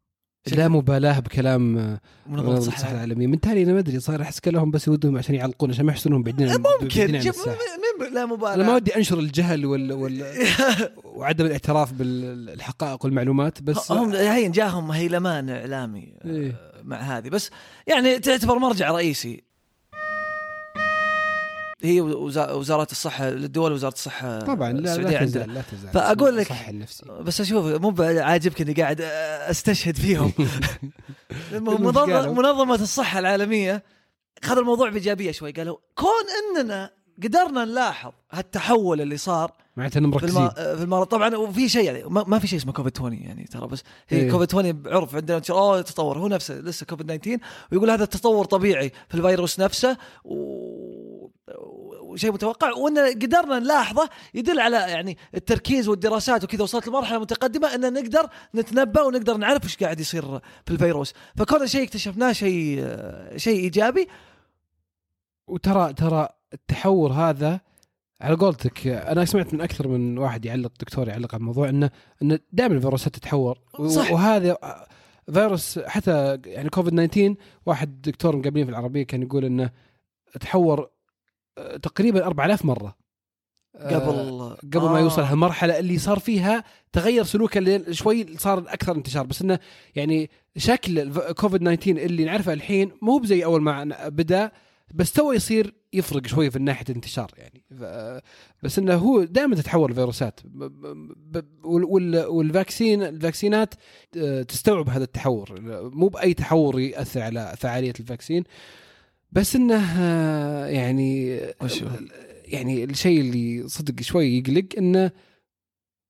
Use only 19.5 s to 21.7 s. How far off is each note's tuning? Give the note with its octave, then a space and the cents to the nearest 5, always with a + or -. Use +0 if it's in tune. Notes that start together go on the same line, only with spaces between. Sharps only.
D#5 -15
D#5 +0